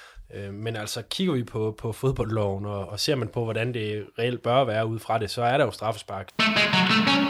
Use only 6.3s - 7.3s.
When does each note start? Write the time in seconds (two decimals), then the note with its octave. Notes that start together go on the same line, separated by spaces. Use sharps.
6.40 A3
6.57 G#3
6.73 F#3
6.91 A3
7.07 C#4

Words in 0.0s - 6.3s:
Øh, men altså, kigger vi på, på fodboldloven, og, og ser man på, hvordan det reelt bør være ud fra det, så er der jo straffespark.